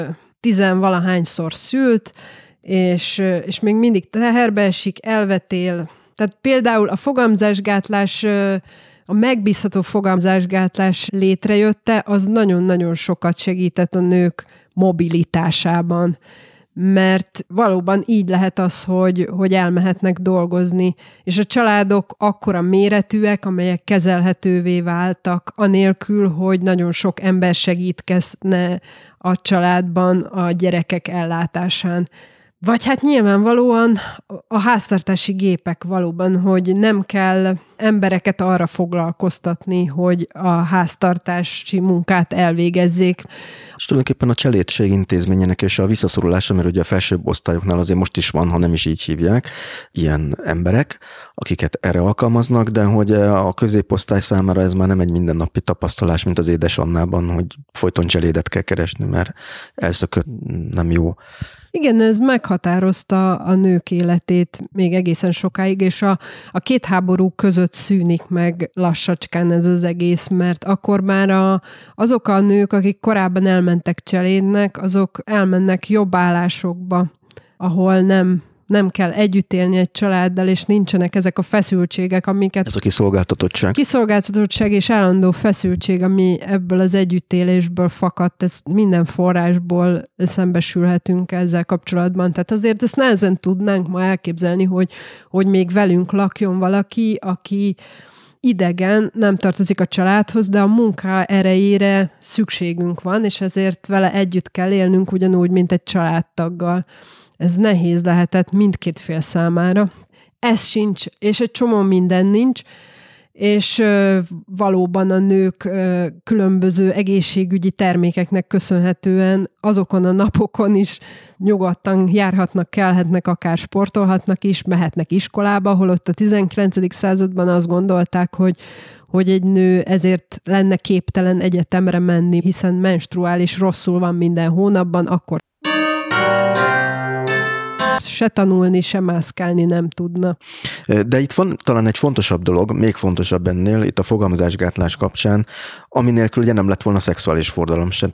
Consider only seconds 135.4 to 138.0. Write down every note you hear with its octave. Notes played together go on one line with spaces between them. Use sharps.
D#4 C#5 D5
A#2 G3 F#4 A#4
C3 C4 F4 G4
A4 A5
A3 C4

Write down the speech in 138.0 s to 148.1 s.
se tanulni, se mászkálni nem tudna. De itt van talán egy fontosabb dolog, még fontosabb ennél, itt a fogalmazásgátlás kapcsán, ami nélkül ugye nem lett volna szexuális fordalom sem.